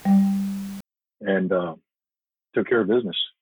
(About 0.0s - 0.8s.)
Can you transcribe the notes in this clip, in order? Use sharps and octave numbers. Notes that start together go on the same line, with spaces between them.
G3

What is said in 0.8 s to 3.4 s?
and uh, took care of business.